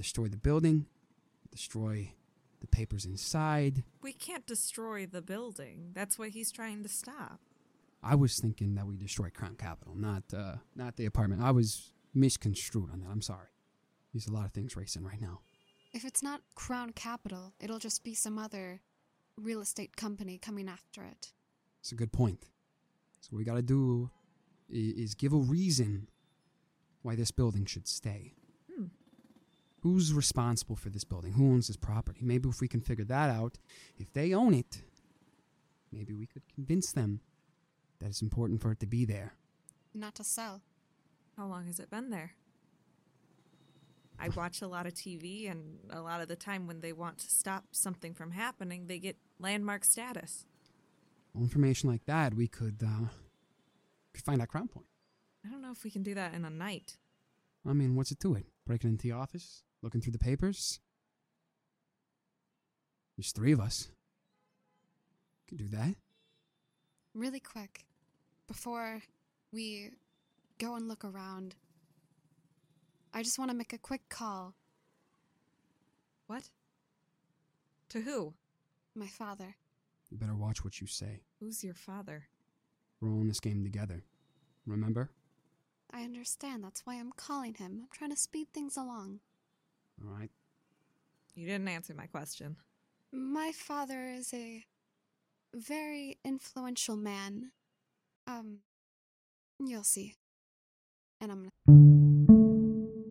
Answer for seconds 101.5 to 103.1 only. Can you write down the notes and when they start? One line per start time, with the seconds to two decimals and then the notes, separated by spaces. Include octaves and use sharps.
101.68 D3
102.29 A3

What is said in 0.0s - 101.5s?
destroy the building, destroy the papers inside. We can't destroy the building. That's what he's trying to stop. I was thinking that we destroy Crown Capital, not uh, not the apartment. I was misconstrued on that. I'm sorry. There's a lot of things racing right now. If it's not Crown Capital, it'll just be some other real estate company coming after it. It's a good point. So what we got to do i- is give a reason why this building should stay. Hmm. Who's responsible for this building? Who owns this property? Maybe if we can figure that out, if they own it, maybe we could convince them that it's important for it to be there. Not to sell. How long has it been there? I watch a lot of TV, and a lot of the time when they want to stop something from happening, they get landmark status. Information like that, we could uh, could find that Crown Point. I don't know if we can do that in a night. I mean, what's it to it? Breaking into the office, looking through the papers. There's three of us. Could do that. Really quick, before we go and look around, I just want to make a quick call. What? To who? My father. You better watch what you say. Who's your father? We're all in this game together. Remember? I understand. That's why I'm calling him. I'm trying to speed things along. All right. You didn't answer my question. My father is a very influential man. Um, you'll see. And I'm gonna